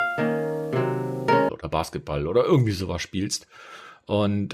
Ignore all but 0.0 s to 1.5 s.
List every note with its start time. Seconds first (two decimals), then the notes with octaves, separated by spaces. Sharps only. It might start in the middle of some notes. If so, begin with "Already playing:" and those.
Already playing: F5
0.18 D#3 A#3 C#4
0.73 C3 F#3 C4
1.28 D#3 G#3 C#4 A#4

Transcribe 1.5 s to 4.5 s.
oder Basketball oder irgendwie sowas spielst. Und